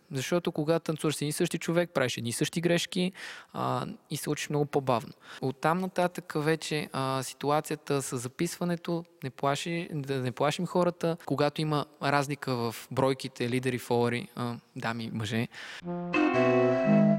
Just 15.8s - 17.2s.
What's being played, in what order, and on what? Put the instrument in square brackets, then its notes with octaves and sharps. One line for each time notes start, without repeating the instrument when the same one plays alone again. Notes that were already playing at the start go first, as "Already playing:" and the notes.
[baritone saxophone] F3
[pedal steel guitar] C4 F#4 C5 [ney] D#4 [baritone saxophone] F4
[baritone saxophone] B2 [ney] E5
[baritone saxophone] D#3 [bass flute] G#3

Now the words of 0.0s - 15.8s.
Защото когато танцуваш с един същи човек, правиш едни същи грешки а, и се учиш много по-бавно. Оттам нататък вече а, ситуацията с записването не плаши, да не плашим хората. Когато има разлика в бройките, лидери, фолари, а, дами и мъже,